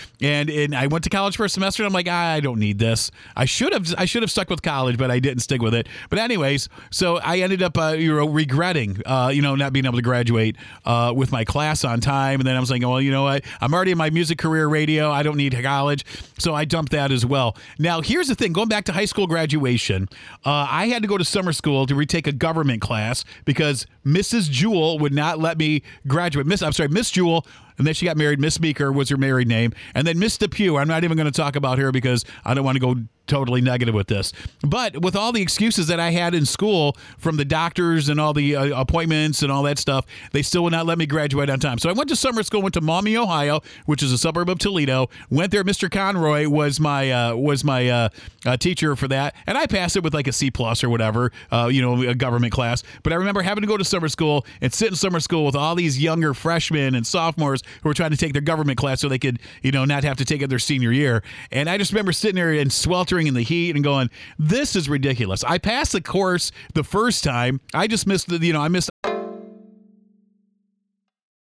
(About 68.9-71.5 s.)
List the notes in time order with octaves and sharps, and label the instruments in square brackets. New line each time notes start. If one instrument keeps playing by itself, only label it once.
[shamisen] G3 A3 F4